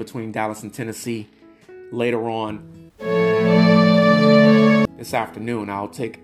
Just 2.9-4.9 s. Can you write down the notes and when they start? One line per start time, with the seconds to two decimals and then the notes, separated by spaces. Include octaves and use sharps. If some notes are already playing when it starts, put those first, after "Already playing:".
3.02 A2 F3 A3 C#5
3.51 D5
3.99 D3 A3 D5
4.48 C#5